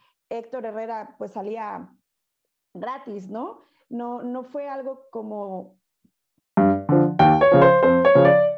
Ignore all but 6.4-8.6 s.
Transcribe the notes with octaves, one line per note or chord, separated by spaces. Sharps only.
G2
D3 F3
D#2 G5
C#5
C#3 F3
C5
F2 C5
C#5
C#3 F3
D5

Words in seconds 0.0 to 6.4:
Héctor Herrera pues salía gratis, ¿no? No, no fue algo como,